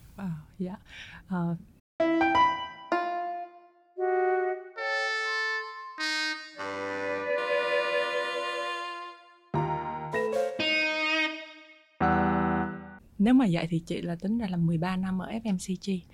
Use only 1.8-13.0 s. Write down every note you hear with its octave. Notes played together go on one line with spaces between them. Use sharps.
E4
G5
B5
F4
F#4 G4 D#5
A4 C#5 G5
C6
D#4
G2 B4 D5
F4
D#2 F4 G4 A#5
A3 B4 B5 A#6 E7
C5 C#5 F5
D#4
E2 G3 F#5 E6 F#6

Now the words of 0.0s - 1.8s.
wow, yeah. uh,